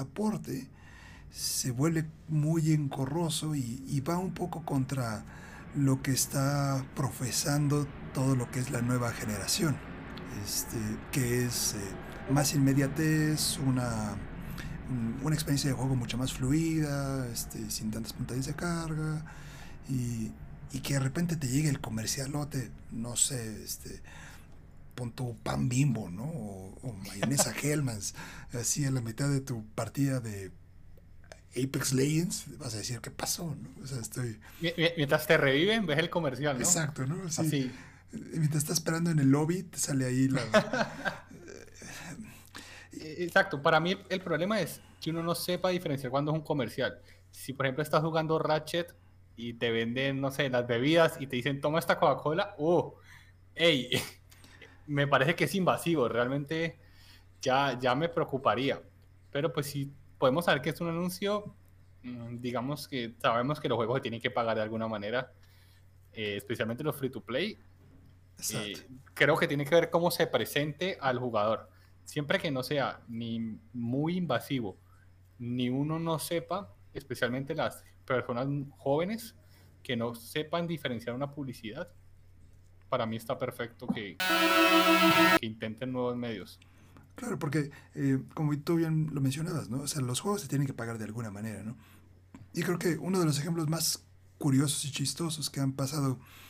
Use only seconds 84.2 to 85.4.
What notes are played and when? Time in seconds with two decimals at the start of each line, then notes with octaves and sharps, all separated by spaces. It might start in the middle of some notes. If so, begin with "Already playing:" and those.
Already playing: F#3
84.29 E4
84.51 E4
85.11 F#3